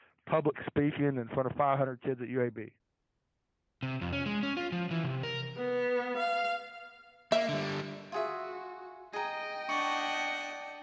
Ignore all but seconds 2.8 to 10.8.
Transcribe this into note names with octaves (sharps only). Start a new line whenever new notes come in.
C3
F2
C#4
G#3
C#4
F4
F3
E3
C3
A#4
B3
F5
A#3 E5
D3 G3
F4 F#4 G#4 E5
G#4 D#5 G5 A#5
D4 F#5 C#6